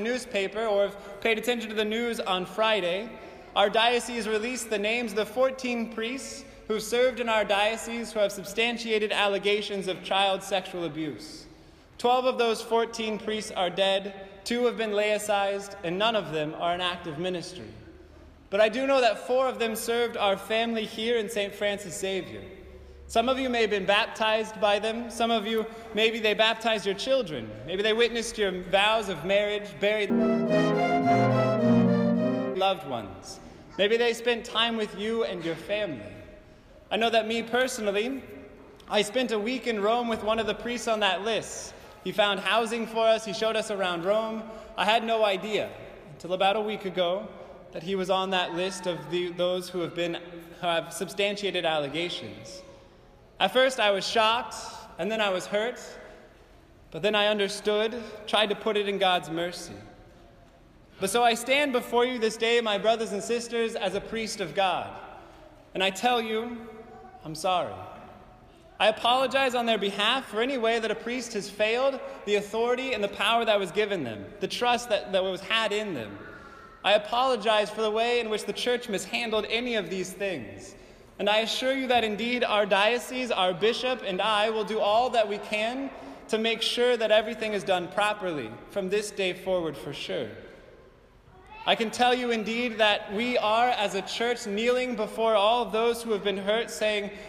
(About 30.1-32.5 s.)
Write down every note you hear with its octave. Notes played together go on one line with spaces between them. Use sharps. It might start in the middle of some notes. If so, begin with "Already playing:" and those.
Already playing: E3 G3 A#3
E5
E3 G#3 C4 D#5
F5
B2 G#3 C4 F5
E5
B2 F#3 A#3 D#5
D5
B2 G3 C4 D#5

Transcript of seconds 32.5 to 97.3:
loved ones. Maybe they spent time with you and your family. I know that me personally, I spent a week in Rome with one of the priests on that list He found housing for us, he showed us around Rome. I had no idea until about a week ago that he was on that list of the, those who have, been, who have substantiated allegations. At first, I was shocked, and then I was hurt, but then I understood, tried to put it in God's mercy. But so I stand before you this day, my brothers and sisters, as a priest of God, and I tell you, I'm sorry. I apologize on their behalf for any way that a priest has failed the authority and the power that was given them, the trust that, that was had in them. I apologize for the way in which the church mishandled any of these things. And I assure you that indeed our diocese, our bishop, and I will do all that we can to make sure that everything is done properly from this day forward for sure. I can tell you indeed that we are, as a church, kneeling before all those who have been hurt, saying,